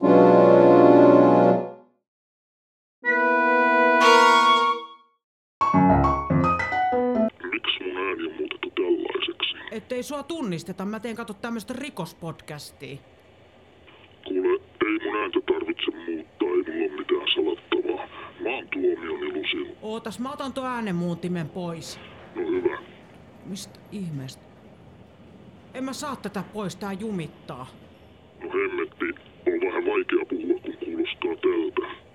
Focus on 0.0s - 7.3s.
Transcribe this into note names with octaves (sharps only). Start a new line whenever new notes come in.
B2 F#3 G#3 C#4 D4 F4
A#3 B3 E4 B4
A#4 C#6
C#6
F#2
C#2
C#6
F2
D#6
B6
F#5
B3
A3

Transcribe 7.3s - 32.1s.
miksi mun ääni on muutettu tällaiseksi? Ettei sua tunnisteta. Mä teen kato tämmöstä rikospodcastia. Kuule, ei mun ääntä tarvitse muuttaa, ei mulla ole mitään salattavaa. Mä oon tuomion ilusin. Ootas, mä otan tuon äänemuuntimen pois. No hyvä. Mistä ihmeestä? En mä saa tätä pois, tää jumittaa. No hemmetti, on vähän vaikea puhua, kun kuulostaa tältä.